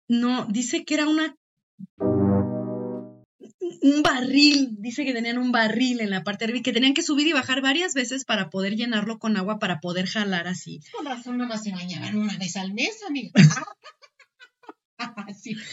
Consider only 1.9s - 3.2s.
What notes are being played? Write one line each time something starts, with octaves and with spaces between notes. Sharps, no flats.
G2 B2 G3 B3 D#4 G4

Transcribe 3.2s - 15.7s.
un barril, dice que tenían un barril en la parte de arriba que tenían que subir y bajar varias veces para poder llenarlo con agua para poder jalar así. Con razón, nada más se bañaban una vez al mes, amiga. Sí,